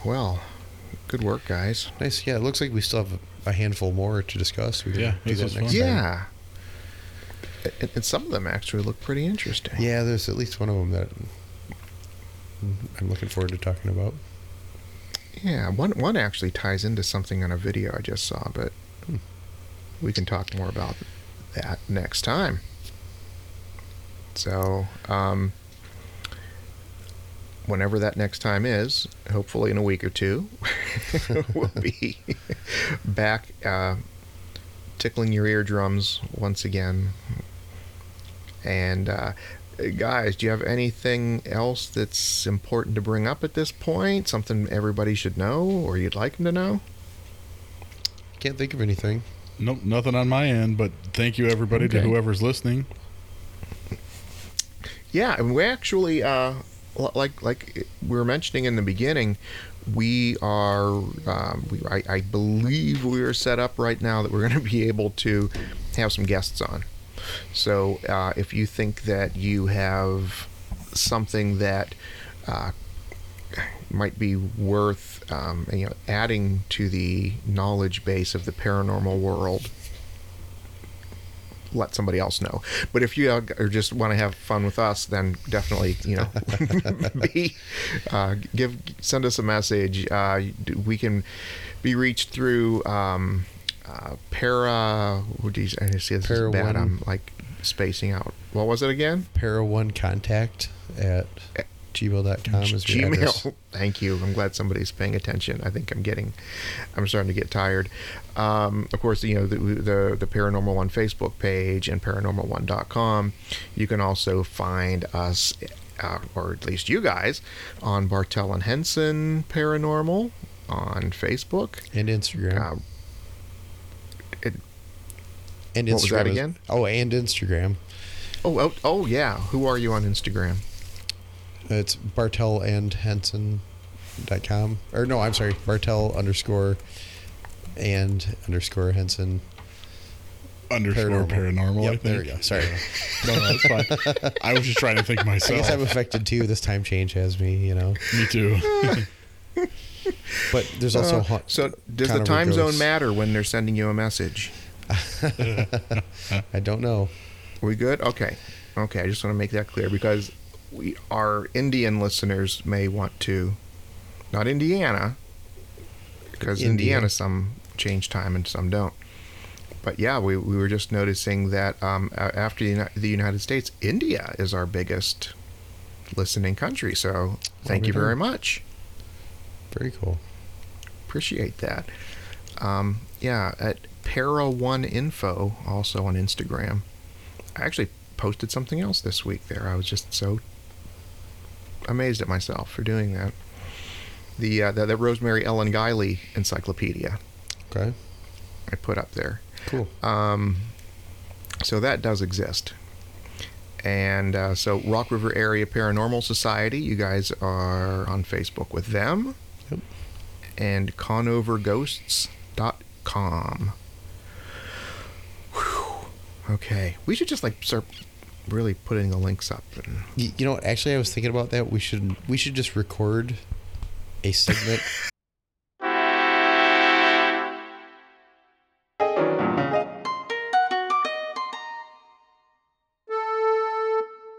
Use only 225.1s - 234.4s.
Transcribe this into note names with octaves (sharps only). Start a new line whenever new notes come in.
A3 C4 E4 F#4 G4
G#4 A4 D#5 G5
D#3 E3 F#3 C#4 D4
E2 G2 A#2
C#3
G#4 D#5 F5
C6
A#4
F#5
F#4
D6
D#5
C6
A#5
A4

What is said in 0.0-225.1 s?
Well, good work, guys. Nice. Yeah, it looks like we still have a handful more to discuss. We Yeah, do that next fun. Yeah. And, and some of them actually look pretty interesting. Yeah, there's at least one of them that I'm looking forward to talking about. Yeah, one one actually ties into something on a video I just saw, but we can talk more about that next time. So, um, whenever that next time is, hopefully in a week or two, we'll be back uh, tickling your eardrums once again. And uh, guys, do you have anything else that's important to bring up at this point? Something everybody should know, or you'd like them to know? Can't think of anything. Nope, nothing on my end. But thank you everybody to whoever's listening. Yeah, and we actually, uh, l- like like we were mentioning in the beginning, we are, um, we, I, I believe we are set up right now that we're going to be able to have some guests on. So uh, if you think that you have something that uh, might be worth, um, you know, adding to the knowledge base of the paranormal world, let somebody else know. But if you or just want to have fun with us, then definitely, you know, be uh, give send us a message. Uh, we can be reached through um, uh, para. What do you I see? This Para is bad. One. I'm like spacing out. What was it again? Para one contact at gmail.com is your address. Gmail. Thank you. I'm glad somebody's paying attention. I think I'm getting, I'm starting to get tired. Um, of course, you know the, the the Paranormal One Facebook page and ParanormalOne.com. You can also find us, uh, or at least you guys, on Bartell and Henson Paranormal on Facebook. And Instagram. Uh, it, and what was Instagram that is- again? oh, and Instagram. oh, oh, oh, yeah. Who are you on Instagram? It's Bartel and Henson.com. Or no, I'm sorry, Bartel underscore and underscore Henson. Underscore paranormal. I Yep, think. there we go. Sorry. No, no, it's fine. I was just trying to think myself. I myself. guess I'm affected too. This time change has me, you know. Me too. But there's also Uh, ha- so does the Connor time zone matter when they're sending you a message? I don't know. Are we good? Okay. Okay, I just want to make that clear because we our Indian listeners may want to not Indiana, because India. Indiana some change time and some don't. But yeah, we, we were just noticing that um, after the, the United States, India is our biggest listening country. So thank you very much. Very cool. Appreciate that. Um, yeah, at Para One Info, also on Instagram. I actually posted something else this week there. I was just so amazed at myself for doing that. The uh, the, the Rosemary Ellen Guiley Encyclopedia Okay. I put up there. Cool. Um, so that does exist. And uh, so Rock River Area Paranormal Society, you guys are on Facebook with them. Yep. And conoverghosts.com. Whew. Okay. We should just like start really putting the links up. And Y- You know, what, actually, I was thinking about that. We should we should just record a segment